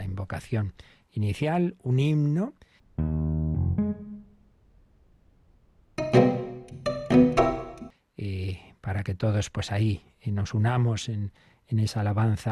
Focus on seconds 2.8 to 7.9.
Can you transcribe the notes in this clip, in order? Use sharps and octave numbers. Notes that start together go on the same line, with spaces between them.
D#2
F1
G#3
D#4
B2 G3 G#3 A#3 C4
D5
D#2 F#3 B3
E4 F4 G4 A#4 C#5 E5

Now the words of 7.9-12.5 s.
eh, para que todos pues ahí nos unamos en, esa alabanza